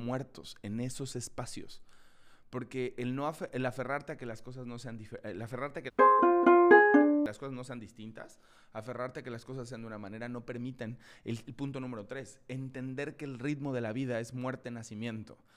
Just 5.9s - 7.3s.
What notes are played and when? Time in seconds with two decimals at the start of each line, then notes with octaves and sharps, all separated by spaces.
5.99 G#4 C5
6.22 F4
6.46 F4
6.71 G#4
6.94 D4